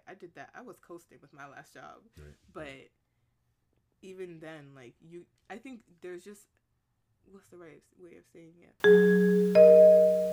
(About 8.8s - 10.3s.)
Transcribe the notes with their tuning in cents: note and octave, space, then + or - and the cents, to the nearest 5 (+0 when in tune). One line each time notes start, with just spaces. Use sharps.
F#3 +0 G#4 +0
A#4 +25 D#5 +0